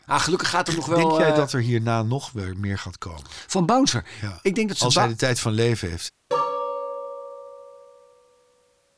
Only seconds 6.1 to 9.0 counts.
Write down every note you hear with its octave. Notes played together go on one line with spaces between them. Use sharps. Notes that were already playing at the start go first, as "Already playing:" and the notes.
B4 C#5 A#5 D6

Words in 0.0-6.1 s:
Ah, gelukkig gaat er nog wel. Denk jij eh, dat er hierna nog weer meer gaat komen? Van Bouncer. Ja. Ik denk dat ze. Als hij de tijd van leven heeft.